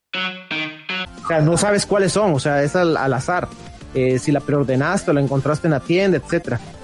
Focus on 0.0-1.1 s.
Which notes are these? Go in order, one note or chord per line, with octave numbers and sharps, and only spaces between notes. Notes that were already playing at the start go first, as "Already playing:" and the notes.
F#3
D#3
F#3